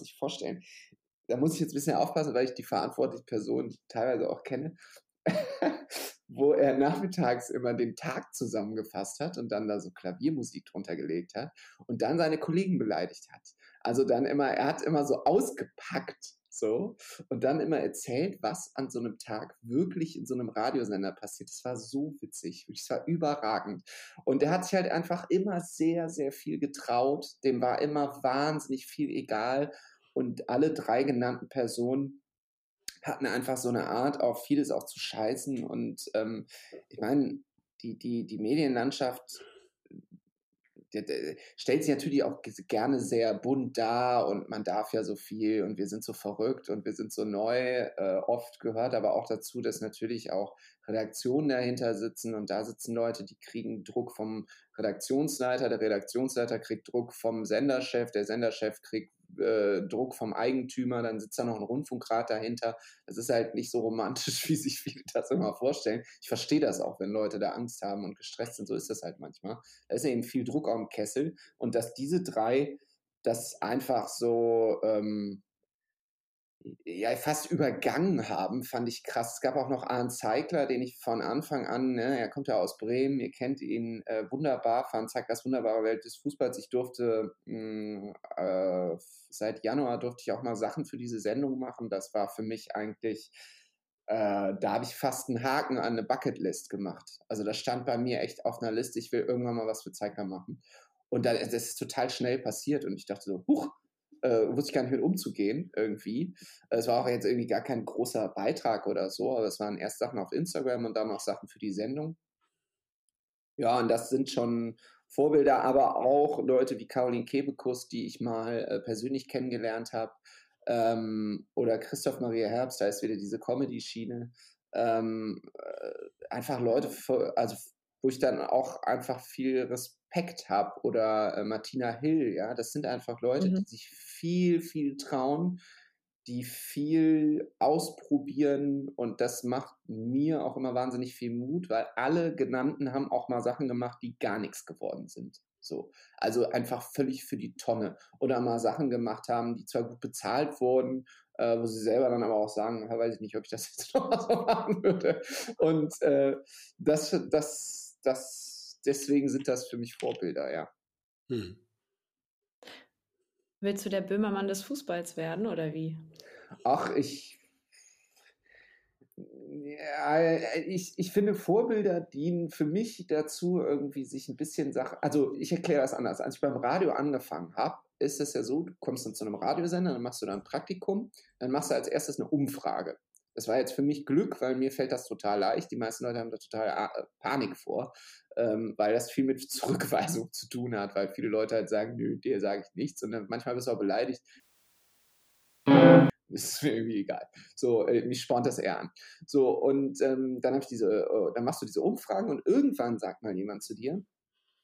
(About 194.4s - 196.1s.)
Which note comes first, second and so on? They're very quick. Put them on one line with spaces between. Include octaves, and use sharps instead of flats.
C#3 C#4 F3 C4 E3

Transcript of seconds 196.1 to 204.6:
ist mir irgendwie egal. So, äh, mich spornt das eher an. So, und ähm, dann habe ich diese, äh, dann machst du diese Umfragen und irgendwann sagt mal jemand zu dir,